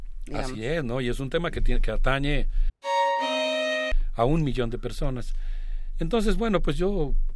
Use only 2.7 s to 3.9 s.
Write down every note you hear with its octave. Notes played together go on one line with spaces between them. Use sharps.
C#5 A#5
C4 D#5